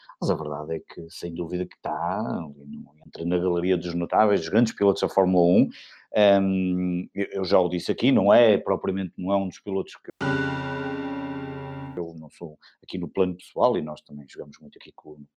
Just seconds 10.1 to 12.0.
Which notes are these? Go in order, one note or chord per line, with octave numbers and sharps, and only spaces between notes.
F2 C#3 G3 B5 F6 F#6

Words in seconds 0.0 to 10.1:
mas a verdade é que, sem dúvida, que está, entra na galeria dos notáveis, dos grandes pilotos da Fórmula 1. Um, eu já o disse aqui, não é propriamente, não é um dos pilotos que